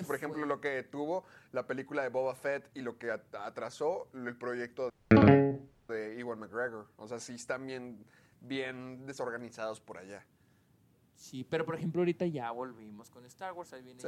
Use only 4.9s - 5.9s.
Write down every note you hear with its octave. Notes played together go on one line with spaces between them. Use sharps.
A2
C#4
G#2
C#3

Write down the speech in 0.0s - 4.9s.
Por ejemplo, fue. lo que tuvo la película de Boba Fett y lo que at- atrasó el proyecto